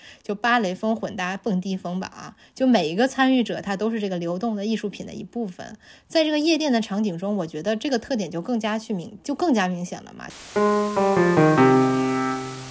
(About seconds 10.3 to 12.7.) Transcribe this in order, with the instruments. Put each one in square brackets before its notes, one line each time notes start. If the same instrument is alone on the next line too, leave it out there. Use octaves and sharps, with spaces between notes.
[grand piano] G#3
G3
F3
D#3
C3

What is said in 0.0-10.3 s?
就芭蕾风混搭蹦迪风吧啊！就每一个参与者，他都是这个流动的艺术品的一部分。在这个夜店的场景中，我觉得这个特点就更加去明，就更加明显了嘛。